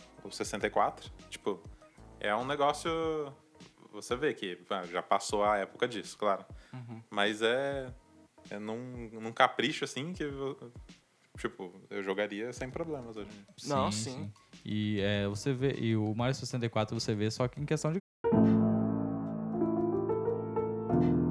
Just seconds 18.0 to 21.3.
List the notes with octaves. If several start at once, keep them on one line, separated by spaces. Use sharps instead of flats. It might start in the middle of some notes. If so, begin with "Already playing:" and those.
A#4
A1 A2 F3 A3 A4
F4
E4
F4
G4
A4
A#4
A4
E1 E2 D3 F4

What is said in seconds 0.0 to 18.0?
o 64, tipo, é um negócio. Você vê que já passou a época disso, claro. Mas é, é num, num capricho assim que. eu- Tipo, eu jogaria sem problemas hoje. Não, sim. E é, você vê, e o Mario 64 você vê só que em questão de